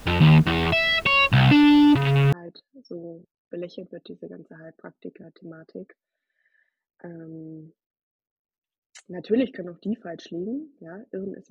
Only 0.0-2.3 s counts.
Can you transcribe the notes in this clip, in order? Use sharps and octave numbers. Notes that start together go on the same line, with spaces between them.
F2
D#2
E2
E5
C#5
C2
D4
C#3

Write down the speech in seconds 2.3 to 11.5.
halt so belächelt wird, diese ganze Heilpraktiker-Thematik. Ähm natürlich können auch die falsch liegen, ja, Irren ist